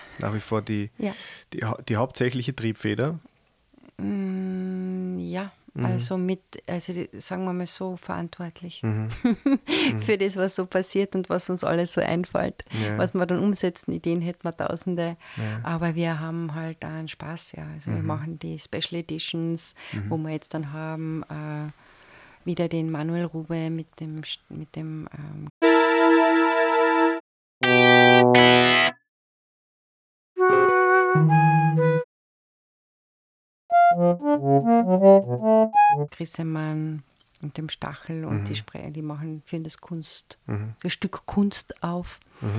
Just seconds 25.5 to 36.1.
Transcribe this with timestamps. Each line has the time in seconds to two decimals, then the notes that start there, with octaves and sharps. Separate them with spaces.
25.62 E4 A#4 A5
27.64 B2 G4
28.35 B3 E4
30.38 F#4
30.50 G4 G#4 C5
30.68 B4
31.15 D#3 E3
31.29 G#5
31.77 B4
33.72 F5
33.93 F3
34.22 D4
34.37 C#3
34.63 A#3
34.82 F#3
34.98 G3
35.24 B2
35.40 A3
35.75 G#5
35.92 D3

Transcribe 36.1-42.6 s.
Grissemann und dem Stachel und die, Spre die machen, führen das Kunst, das Stück Kunst auf.